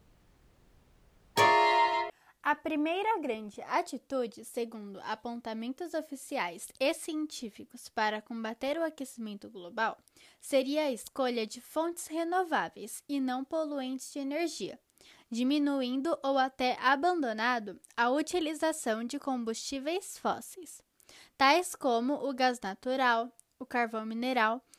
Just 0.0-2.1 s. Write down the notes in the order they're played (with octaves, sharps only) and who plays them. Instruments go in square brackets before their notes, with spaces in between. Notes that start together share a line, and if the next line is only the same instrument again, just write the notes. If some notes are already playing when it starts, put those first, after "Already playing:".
[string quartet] F4 E5 [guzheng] G#4 C#5 D5 [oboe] A#5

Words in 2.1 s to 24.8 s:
A primeira grande atitude, segundo apontamentos oficiais e científicos para combater o aquecimento global, seria a escolha de fontes renováveis e não poluentes de energia, diminuindo ou até abandonado a utilização de combustíveis fósseis, tais como o gás natural, o carvão mineral